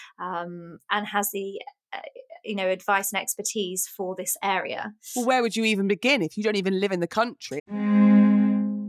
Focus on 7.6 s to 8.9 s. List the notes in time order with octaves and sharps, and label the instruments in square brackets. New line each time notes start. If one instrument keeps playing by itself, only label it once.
[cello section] G#3 C4